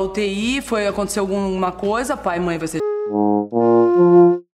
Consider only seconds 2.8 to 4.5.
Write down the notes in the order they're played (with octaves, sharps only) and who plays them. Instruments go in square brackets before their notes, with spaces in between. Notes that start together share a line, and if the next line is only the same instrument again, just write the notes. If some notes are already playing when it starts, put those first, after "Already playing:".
Already playing: [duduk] G#4
[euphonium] G#2
[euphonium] A#2 [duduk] F4
[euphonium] F3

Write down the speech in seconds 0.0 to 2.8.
UTI, foi acontecer alguma coisa, pai e mãe vai ser